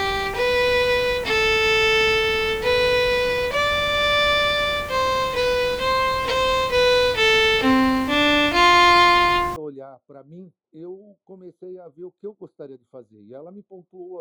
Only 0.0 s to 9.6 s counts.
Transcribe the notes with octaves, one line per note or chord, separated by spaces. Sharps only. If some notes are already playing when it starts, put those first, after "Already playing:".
Already playing: G4
B4
A4
B4
D5
C5
B4
C5
C5
B4
A4
C4
D4
F4